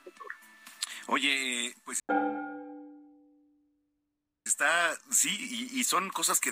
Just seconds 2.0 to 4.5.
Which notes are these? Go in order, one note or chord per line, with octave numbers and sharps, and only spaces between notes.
D4 B4 G5 G#5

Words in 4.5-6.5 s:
está, sí, y, y, son cosas que